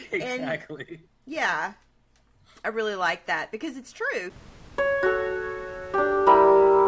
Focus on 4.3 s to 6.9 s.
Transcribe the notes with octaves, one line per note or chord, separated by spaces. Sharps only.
C#5
F#4 A4
D4 G4
G3 E4 A#4 B5